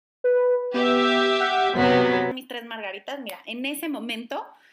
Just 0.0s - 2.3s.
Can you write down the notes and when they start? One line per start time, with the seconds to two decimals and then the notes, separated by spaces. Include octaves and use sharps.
0.24 B4
0.74 B3 G4 E5
1.41 F#5
1.75 C3 F#3 B3 B6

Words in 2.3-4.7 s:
mis tres margaritas, mira, en ese momento